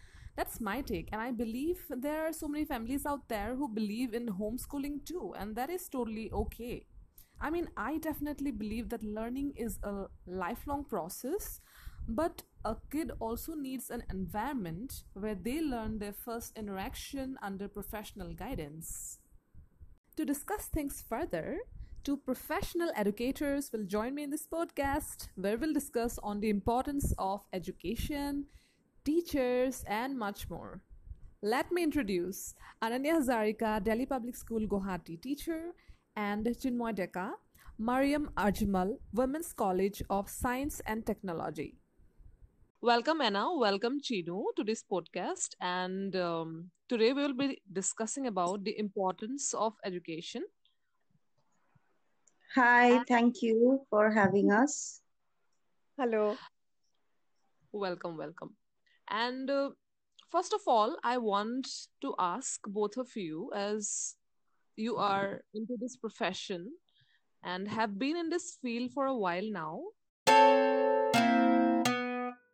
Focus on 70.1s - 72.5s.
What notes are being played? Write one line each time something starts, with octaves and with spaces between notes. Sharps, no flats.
C4 A4 C#5
A#3 C4 E4
B3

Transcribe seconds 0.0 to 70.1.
That's my take, and I believe there are so many families out there who believe in homeschooling too, and that is totally okay. I mean, I definitely believe that learning is a lifelong process, but a kid also needs an environment where they learn their first interaction under professional guidance. To discuss things further, two professional educators will join me in this podcast where we'll discuss on the importance of education, teachers, and much more. Let me introduce Ananya Hazarika, Delhi Public School Guwahati teacher, and Chinmoy Deka, Mariam Ajmal, Women's College of Science and Technology. Welcome, Anna. Welcome, Chinu, to this podcast. And um, today we will be discussing about the importance of education. Hi, thank you for having us. Hello. Welcome, welcome. And uh, first of all, I want to ask both of you, as you are into this profession and have been in this field for a while now.